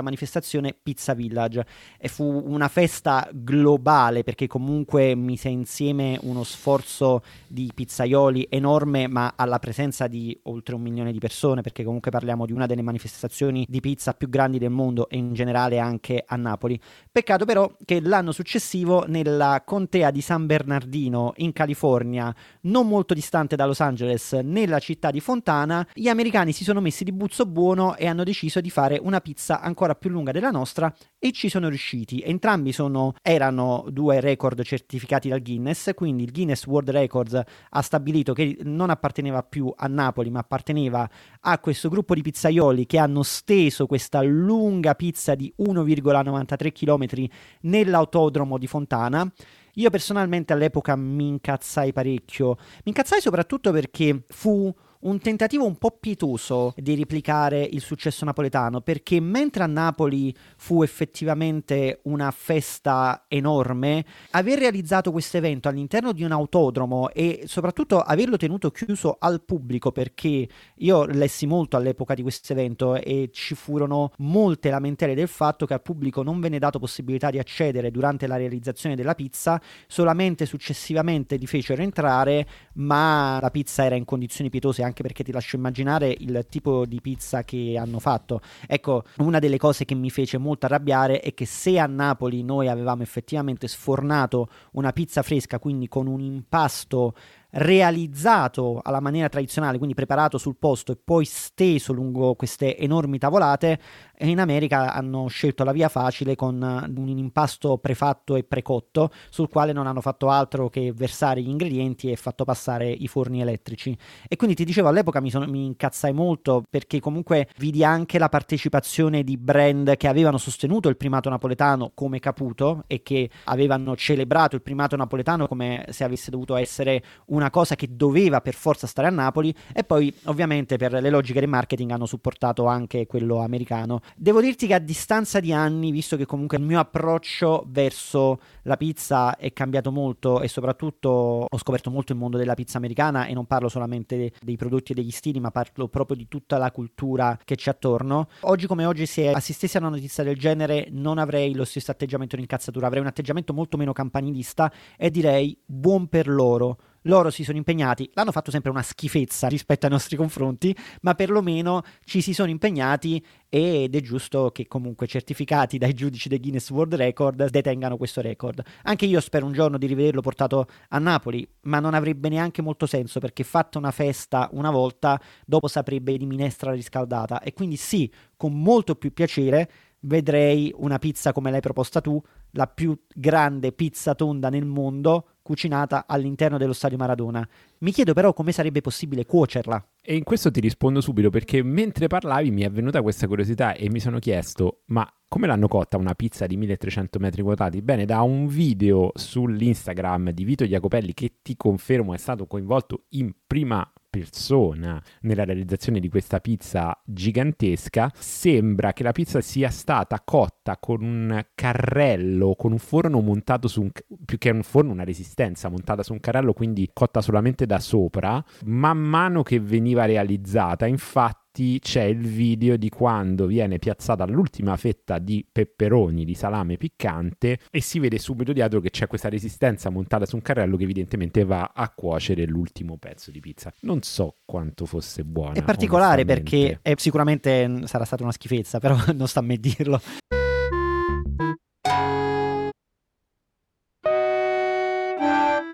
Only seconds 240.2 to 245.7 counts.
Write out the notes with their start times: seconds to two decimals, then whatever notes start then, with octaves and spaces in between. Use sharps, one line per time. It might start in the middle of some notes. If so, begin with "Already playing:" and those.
240.32 C#2 B4
240.72 F4
241.09 D2
241.26 C#2
241.40 D#3 E4
241.85 F#1 C#3 G#4 F#5
244.06 F#4 D#5
245.20 D4 E4 G5